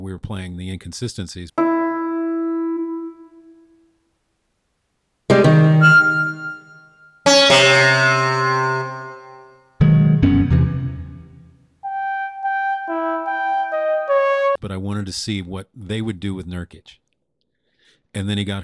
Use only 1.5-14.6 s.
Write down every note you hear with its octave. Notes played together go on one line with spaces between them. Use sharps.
E4
G3 G#3
D#3
F6
C#4
C3
B2 D#3 F#3 G#3
F1 F#2 B3 C#4
E2 C3 E3
G5
G5
E4
G5
D#5
C#5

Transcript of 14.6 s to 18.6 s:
But I wanted to see what they would do with Nurkic. And then he got